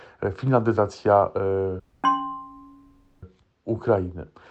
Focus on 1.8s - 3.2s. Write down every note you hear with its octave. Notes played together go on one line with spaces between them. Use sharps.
C#4 C6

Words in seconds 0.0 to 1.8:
e, finlandyzacja e,